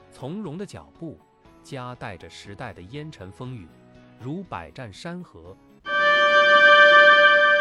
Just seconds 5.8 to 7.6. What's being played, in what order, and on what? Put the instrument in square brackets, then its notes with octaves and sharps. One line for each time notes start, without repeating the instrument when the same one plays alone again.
[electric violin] D5 G6